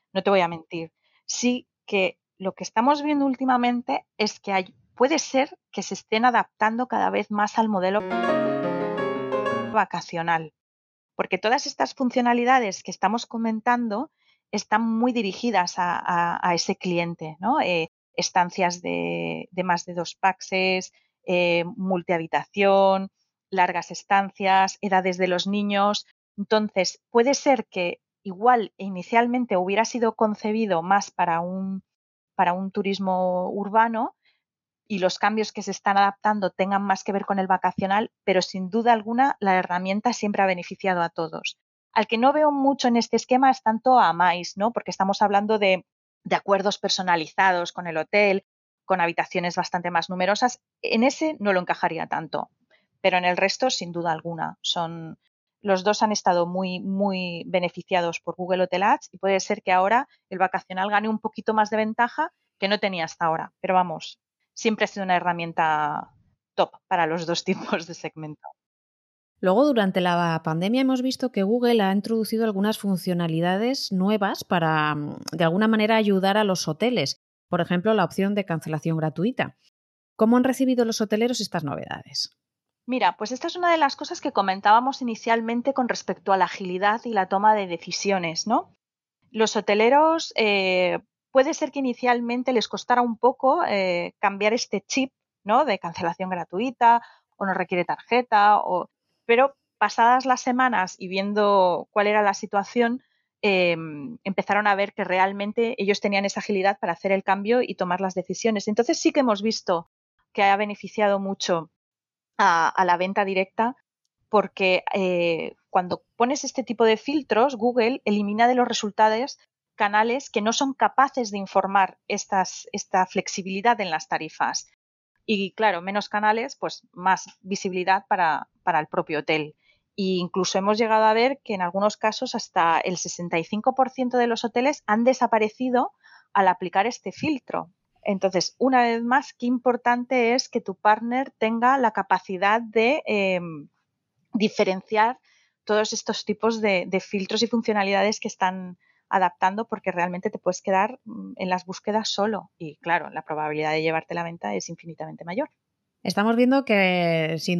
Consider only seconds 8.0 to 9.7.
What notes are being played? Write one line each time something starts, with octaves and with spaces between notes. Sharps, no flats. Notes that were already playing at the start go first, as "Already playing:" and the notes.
Already playing: F#3
A#3 F4 F5
C#5
C#3 D#4 D#5
C#3
F3
G#3
C3 C#5
C3
G#3 C5
A#2 C#5